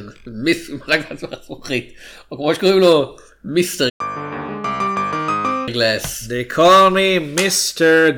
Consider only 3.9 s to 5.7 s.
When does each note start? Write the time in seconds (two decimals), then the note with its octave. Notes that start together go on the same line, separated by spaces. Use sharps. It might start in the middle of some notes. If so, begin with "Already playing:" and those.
4.00 G1 D6
4.16 D3
4.32 D#2
4.49 G#3
4.64 C2 D6
4.80 G3 D6
4.96 G1 D6
5.13 D#3 D6
5.28 G#2 D#6
5.45 C4 D6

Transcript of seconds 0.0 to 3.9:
בדיוק. רק לעצמך זכוכית, או כמו שקוראים לו Mr.